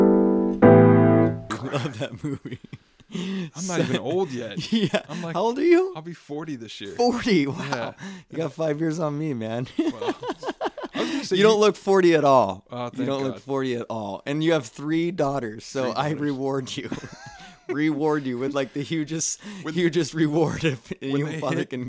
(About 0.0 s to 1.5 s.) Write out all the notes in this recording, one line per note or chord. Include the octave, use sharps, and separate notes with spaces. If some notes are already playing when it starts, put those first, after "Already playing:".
Already playing: G3 B3 E4 A4
A2 E3 B3 G4